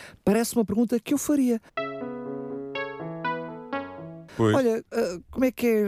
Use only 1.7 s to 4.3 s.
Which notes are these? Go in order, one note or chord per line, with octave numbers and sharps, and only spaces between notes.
C#3 E5
B3
C#3
C#3
A4 C#5
E3
B3 B4
A4
F#2 C#4
E3